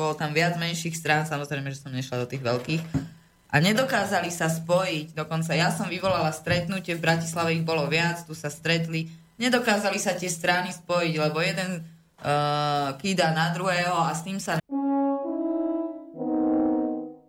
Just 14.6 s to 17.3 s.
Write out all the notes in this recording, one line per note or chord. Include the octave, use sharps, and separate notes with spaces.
C#4
C#4 D#4 E4
D#3 B3 C4 D#4